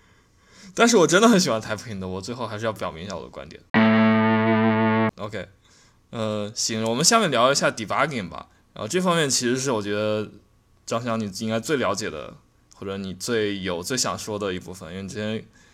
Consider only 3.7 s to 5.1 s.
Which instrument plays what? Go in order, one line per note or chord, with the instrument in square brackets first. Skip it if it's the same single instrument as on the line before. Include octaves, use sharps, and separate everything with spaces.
[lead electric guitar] A2